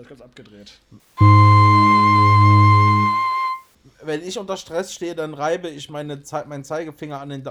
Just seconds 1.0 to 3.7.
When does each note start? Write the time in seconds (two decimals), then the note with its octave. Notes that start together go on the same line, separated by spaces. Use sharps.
1.21 G#2 C6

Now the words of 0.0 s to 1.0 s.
Das ist ganz abgedreht.